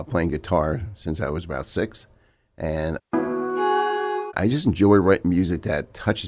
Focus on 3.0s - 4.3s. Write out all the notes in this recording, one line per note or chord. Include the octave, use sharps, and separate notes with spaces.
B3 E4 F#4
G#4